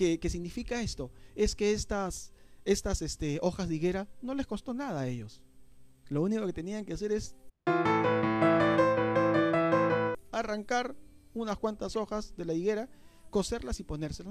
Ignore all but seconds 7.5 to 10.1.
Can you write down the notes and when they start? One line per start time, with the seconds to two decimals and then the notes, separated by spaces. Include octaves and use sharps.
7.67 E3 F4
7.85 A2 A4
8.04 A2 B4
8.23 A2
8.41 E3 E5
8.60 A2 D5
8.78 A2 C5
8.97 A2 B4
9.15 E3 C5
9.34 E3 D5
9.53 E3 E5
9.72 A2 C5
9.90 A2 B4